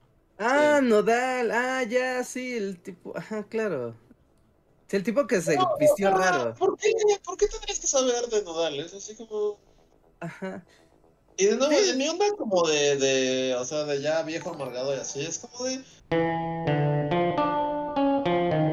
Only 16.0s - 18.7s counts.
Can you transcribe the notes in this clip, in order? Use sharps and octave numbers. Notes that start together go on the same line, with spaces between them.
E3
D3
F3
D4
C#4
F3
D#3